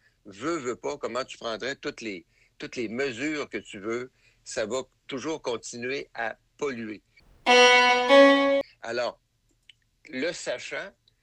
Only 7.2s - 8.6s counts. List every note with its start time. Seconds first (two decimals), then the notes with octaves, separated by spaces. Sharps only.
7.46 B3
8.08 C#4